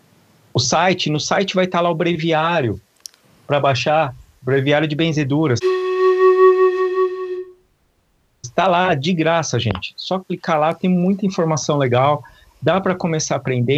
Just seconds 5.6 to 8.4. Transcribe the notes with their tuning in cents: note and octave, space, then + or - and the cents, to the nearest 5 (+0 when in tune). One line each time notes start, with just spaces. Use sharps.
F#4 +5